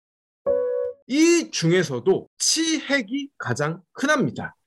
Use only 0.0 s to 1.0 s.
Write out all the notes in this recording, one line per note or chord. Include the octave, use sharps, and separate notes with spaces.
B4 C#5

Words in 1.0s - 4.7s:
이 중에서도 치핵이 가장 흔합니다.